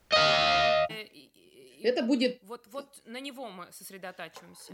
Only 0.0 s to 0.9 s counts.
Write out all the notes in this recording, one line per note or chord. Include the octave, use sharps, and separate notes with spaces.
D#5 F5